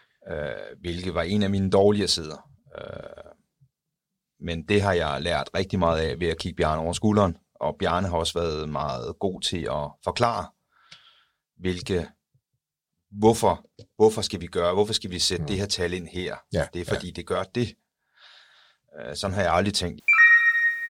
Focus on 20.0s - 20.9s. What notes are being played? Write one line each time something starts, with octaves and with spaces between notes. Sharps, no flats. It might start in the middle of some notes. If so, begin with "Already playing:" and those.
D7
E6
A#6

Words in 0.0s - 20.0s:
Øh, hvilket var en af mine dårlige sider. Øh, men det har jeg lært rigtig meget af ved at kigge Bjarne over skulderen. Og Bjarne har også været meget god til at forklare, hvilke hvorfor, hvorfor skal vi gøre, hvorfor skal vi sætte mm. det her tal ind her? Ja, det er fordi, ja. det gør det. Øh, sådan har jeg aldrig tænkt.